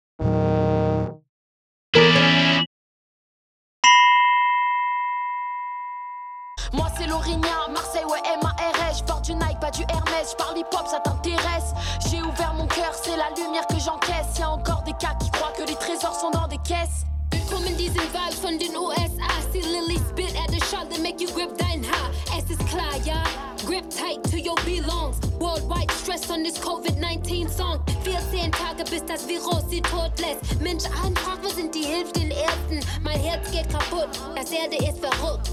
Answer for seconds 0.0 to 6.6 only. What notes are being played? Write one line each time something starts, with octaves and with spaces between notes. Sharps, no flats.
E2 A#2 D#3 F#3
E3 B3 E4 A#4 D5 B6
C#4
B5 A#6 C7 E7 G7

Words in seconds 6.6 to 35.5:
Moi c'est l'Orignan, Marseille, ouais, M-A-R-S. J'porte du Nike, pas du Hermès. J'parle hip hop, ça t'intéresse. J'ai ouvert mon cœur, c'est la lumière que j'encaisse. Y'a encore des cas qui croient que les trésors sont dans des caisses. Kommen diesen Vibes von den USA. See Lily spit at the shot that make you grip dein Haar. Es ist klar, ja. Grip tight to your belongs. Worldwide stress on this COVID-19 Song. 14 Tage bis das Virus sie tot lässt. Mensch, einfach, wo sind die Hilfen Ersten? Mein Herz geht kaputt. Das Erde ist verrückt.